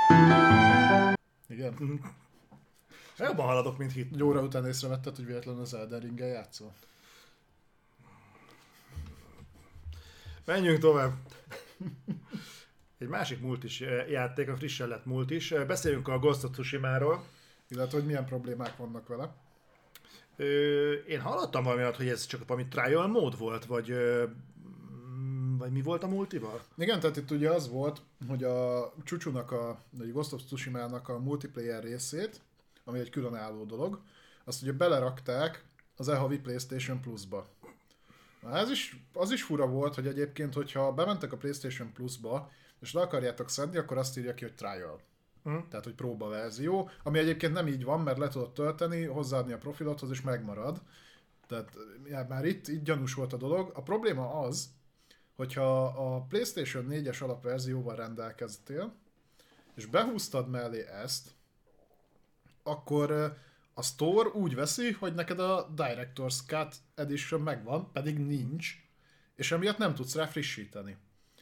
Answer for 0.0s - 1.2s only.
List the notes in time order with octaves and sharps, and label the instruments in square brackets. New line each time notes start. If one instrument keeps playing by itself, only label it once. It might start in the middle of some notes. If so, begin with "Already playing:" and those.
Already playing: [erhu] A5
[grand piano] E3
[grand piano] E4 [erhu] G5
[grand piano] A2
B3
G3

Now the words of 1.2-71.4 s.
Igen. Mm. Jobban haladok, mint hit. Egy óra után észrevetted, hogy véletlenül az Elden Ring-el játszol? Menjünk tovább. Egy másik multis eh, játék, a frissen lett multis. Eh, beszéljünk a Ghost of Tsushima-ról. Illetve, hogy milyen problémák vannak vele. Ö, én hallottam valami hogy ez csak valami trial mód volt, vagy, ö, vagy mi volt a multival? Igen, tehát itt ugye az volt, hogy a Csúcsúnak, a, vagy Ghost of Tsushima-nak a multiplayer részét, ami egy különálló dolog, azt ugye belerakták az e-havi PlayStation Plus-ba. Ez is, az is fura volt, hogy egyébként, hogyha bementek a PlayStation Plus-ba, és le akarjátok szedni, akkor azt írja ki, hogy trial. Mm. Tehát, hogy próba verzió, ami egyébként nem így van, mert le tudod tölteni, hozzáadni a profilodhoz, és megmarad. Tehát ja, már itt, itt gyanús volt a dolog. A probléma az, hogyha a PlayStation 4-es alapverzióval rendelkeztél, és behúztad mellé ezt, akkor a store úgy veszi, hogy neked a Director's Cut Edition megvan, pedig nincs, és emiatt nem tudsz rá frissíteni.